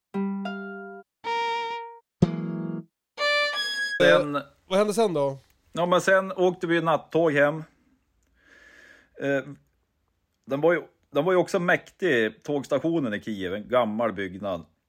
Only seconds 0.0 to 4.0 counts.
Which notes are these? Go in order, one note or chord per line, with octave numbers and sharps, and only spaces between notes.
G3
F5
A#4
E3 F#3 G#3 A#3
D5
G#6